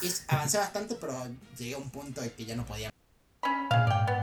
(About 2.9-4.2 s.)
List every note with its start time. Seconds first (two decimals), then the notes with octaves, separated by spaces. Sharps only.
3.43 C#4 B5
3.71 A#2 G#4 F5
3.87 G#2 D5 G5
4.07 B3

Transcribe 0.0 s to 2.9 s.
avancé bastante pero llegué a un punto en que ya no podía